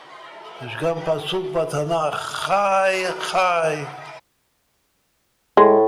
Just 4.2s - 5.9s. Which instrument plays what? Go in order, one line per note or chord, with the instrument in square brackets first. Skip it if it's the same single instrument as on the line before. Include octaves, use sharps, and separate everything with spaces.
[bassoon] A2 [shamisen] G#3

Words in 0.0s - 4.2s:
יש גם פסוק בתנ"ך, חי חי,